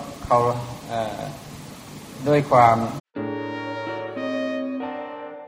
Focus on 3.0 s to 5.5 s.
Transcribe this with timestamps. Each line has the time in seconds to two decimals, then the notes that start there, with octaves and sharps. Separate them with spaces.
3.16 A2 D4 G#4 A#4 C#5
3.87 E4 F#4 D5
4.16 C4 D#5
4.80 C4 D4 A#4 D5 F#5 A5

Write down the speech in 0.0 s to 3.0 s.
เขาด้วยความ